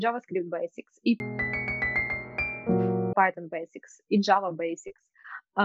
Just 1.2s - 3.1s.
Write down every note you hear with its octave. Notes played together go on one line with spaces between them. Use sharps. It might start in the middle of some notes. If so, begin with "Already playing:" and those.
Already playing: B2 G#3 C7
B6
C#7
C#7
B6
C7
C7
D7
A#2 F#3 A#3